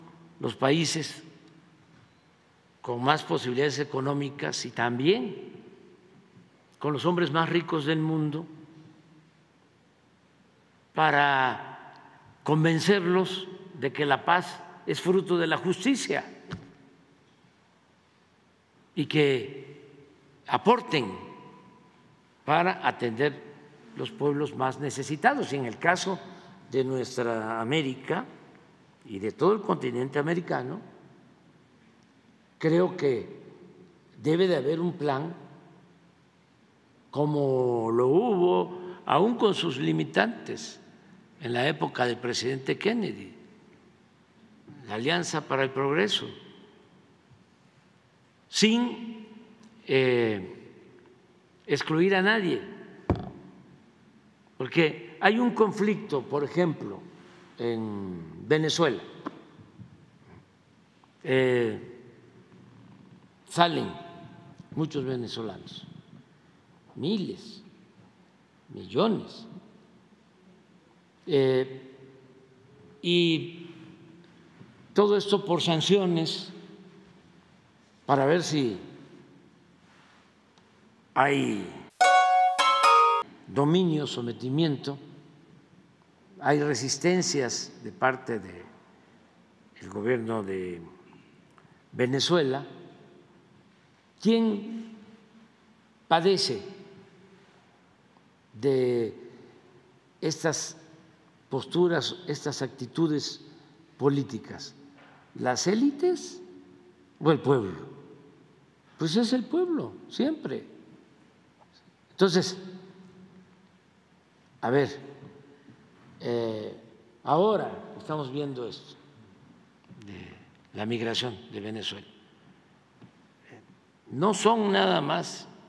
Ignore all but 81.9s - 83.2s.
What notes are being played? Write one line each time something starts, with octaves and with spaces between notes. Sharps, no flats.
C#5 F#5
C#5 C6 E6
G#4 A#4 C#5 D#6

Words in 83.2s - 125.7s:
dominio, sometimiento, hay resistencias de parte de el gobierno de Venezuela, ¿quién padece de estas posturas, estas actitudes políticas? ¿Las élites o el pueblo? Pues es el pueblo, siempre. Entonces, a ver, eh, ahora estamos viendo esto de la migración de Venezuela. No son nada más